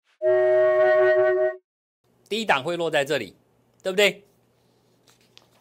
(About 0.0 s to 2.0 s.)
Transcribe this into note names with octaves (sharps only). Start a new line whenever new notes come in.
F#4 D#5